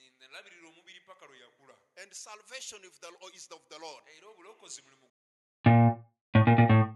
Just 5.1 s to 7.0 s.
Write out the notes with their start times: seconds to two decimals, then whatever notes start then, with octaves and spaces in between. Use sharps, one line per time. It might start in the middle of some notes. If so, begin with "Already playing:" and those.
5.66 A#2
6.35 A2
6.47 A#2
6.58 A#2
6.69 A2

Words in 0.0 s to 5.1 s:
nalabirira omubiri paka lwe yakula And salvation is of the Lord.